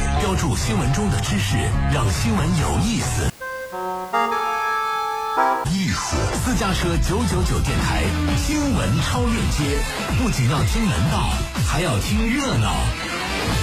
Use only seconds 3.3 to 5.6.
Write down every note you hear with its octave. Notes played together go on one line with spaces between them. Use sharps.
C5
F#3
A#3 G#4 F5 A#5
A4 G#5 D6
C4 E4 G4 A#4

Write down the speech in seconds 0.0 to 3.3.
标注新闻中的知识，让新闻有意思。